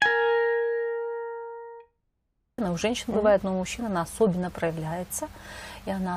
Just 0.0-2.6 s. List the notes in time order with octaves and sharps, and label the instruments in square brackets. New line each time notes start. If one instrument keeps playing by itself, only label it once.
[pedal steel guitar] A#4 G#5